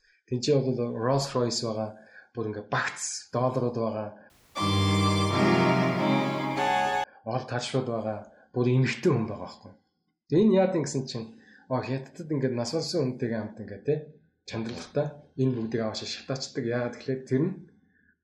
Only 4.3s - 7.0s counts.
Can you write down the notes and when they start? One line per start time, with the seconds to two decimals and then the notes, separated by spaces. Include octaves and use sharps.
4.55 G2 D#3 C6 D6
5.31 C3 F3 F#3 G#3 D#4 A#4
5.96 C#3 G#3 C4 C#4 D#4
6.56 G#4 C#5 F#5 A5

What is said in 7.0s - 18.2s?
ол ташрууд байгаа, бүр эмхтэн хүн байгаа байхгүй. Тэгээ энэ яад ингэсэн чинь оо хятадд ингээ нас барсан хүнтэйгээ хамт ингээ те чандралтай энэ бүгдийг аваад шатаачдаг. Яагаад гэхлээр тэр нь